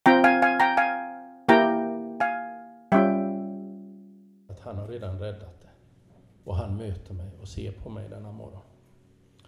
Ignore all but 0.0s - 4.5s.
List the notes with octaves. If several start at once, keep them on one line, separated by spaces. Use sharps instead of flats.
C4 F4 G5 A#5
F5 G#5
F5 G#5
G5 A#5
F5 G#5
A#3 E4 G4 G5 A#5
F5 G#5
G3 C#4 F4 E5 G5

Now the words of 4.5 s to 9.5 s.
att han har redan räddat det. Och han möter mig och ser på mig denna morgon.